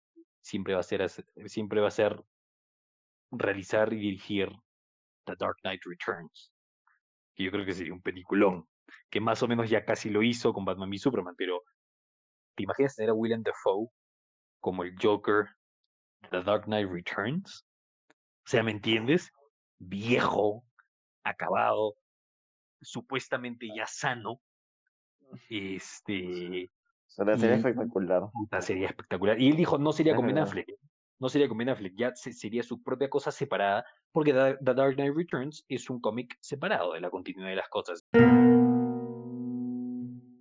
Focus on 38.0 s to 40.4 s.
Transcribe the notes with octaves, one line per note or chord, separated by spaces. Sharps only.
B2 A#3